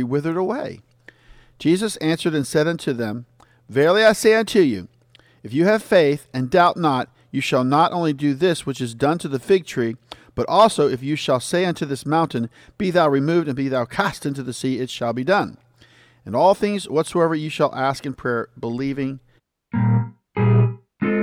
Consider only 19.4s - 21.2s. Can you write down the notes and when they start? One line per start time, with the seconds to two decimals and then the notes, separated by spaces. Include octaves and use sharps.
19.74 A#2 G3 A#3
20.37 A#2 G3 G#4
21.02 G#3 C4 F4 A4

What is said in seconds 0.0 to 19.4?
withered away? Jesus answered and said unto them, Verily I say unto you, if you have faith and doubt not, you shall not only do this which is done to the fig tree, but also if you shall say unto this mountain, Be thou removed and be thou cast into the sea, it shall be done. And all things whatsoever you shall ask in prayer, believing,